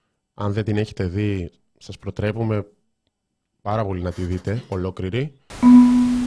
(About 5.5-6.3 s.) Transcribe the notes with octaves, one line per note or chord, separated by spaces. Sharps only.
B3